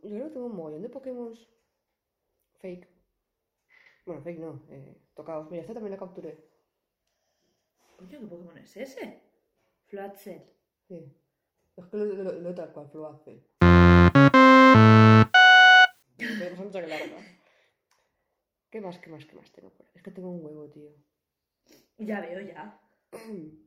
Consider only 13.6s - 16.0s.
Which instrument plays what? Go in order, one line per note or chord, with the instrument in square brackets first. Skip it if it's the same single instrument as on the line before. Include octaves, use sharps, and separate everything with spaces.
[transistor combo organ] F2
C#3
C4
A2
F#5